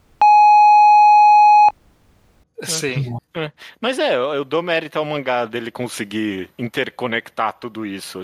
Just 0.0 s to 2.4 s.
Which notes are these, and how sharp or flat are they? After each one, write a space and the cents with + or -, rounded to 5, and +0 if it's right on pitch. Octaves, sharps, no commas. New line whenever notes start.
G#5 +15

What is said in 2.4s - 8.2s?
Sim. Mas é, eu, eu dou mérito ao mangá dele conseguir interconectar tudo isso.